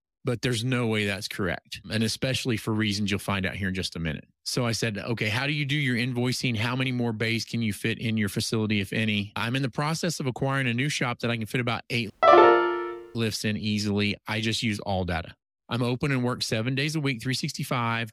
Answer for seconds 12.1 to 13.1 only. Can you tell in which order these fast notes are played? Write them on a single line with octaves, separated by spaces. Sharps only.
E5 D5 F4 A4 A#4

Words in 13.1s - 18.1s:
lifts in easily. I just use ALLDATA I'm open and work seven days a week, 365.